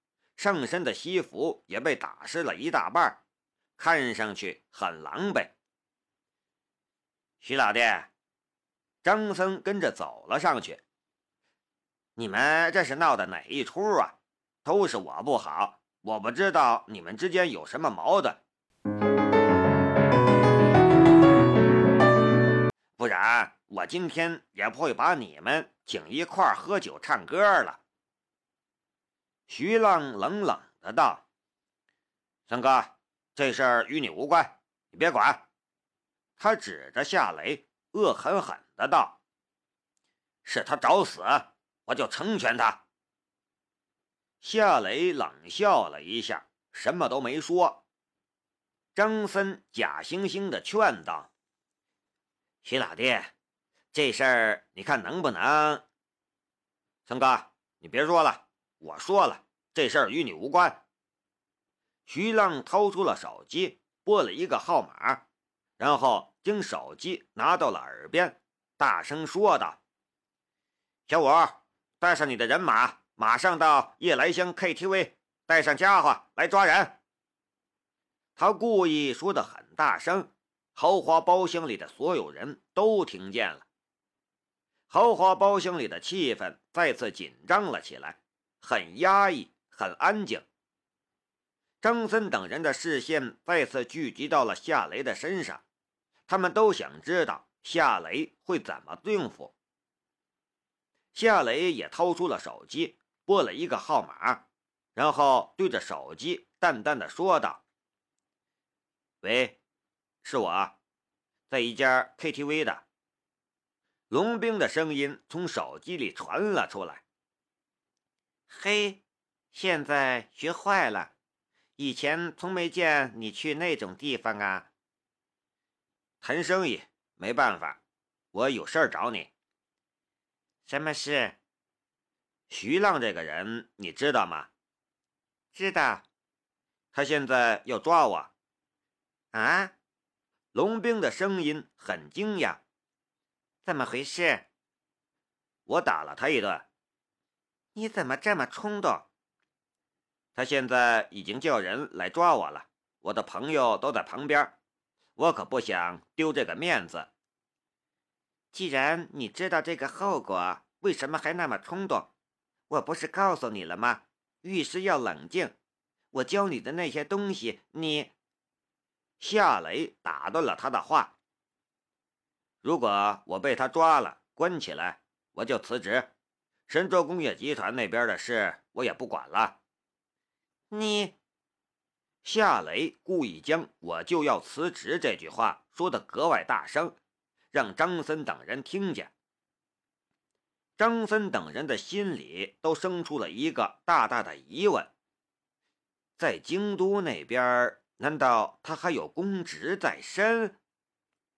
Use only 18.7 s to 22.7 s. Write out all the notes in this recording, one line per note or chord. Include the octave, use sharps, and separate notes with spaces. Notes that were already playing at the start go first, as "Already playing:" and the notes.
G#2
G#3 C#4 G#4
G#2 G#4
G#3 C#4 A4
F#2
C#3 G#3 C#4
F#2
C#3 G#3 C#4
B2 B4
G#3 D4 B4
B2 G#4
G#3 D4
E2 F#4
C#3 E3 E4
E2 E4
C#3 E3 C#5
B2
F#3 A3 C#4
B2
F#3 A3 C#4
B2 D5
A3 D4
B2
A3 D4